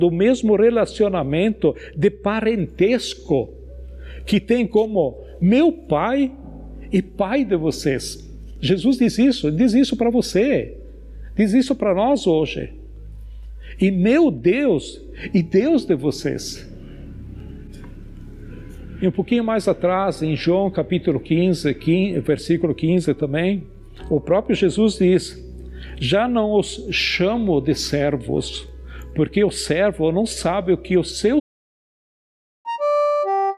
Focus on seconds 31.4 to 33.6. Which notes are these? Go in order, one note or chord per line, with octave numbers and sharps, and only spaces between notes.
A#5
D5
G4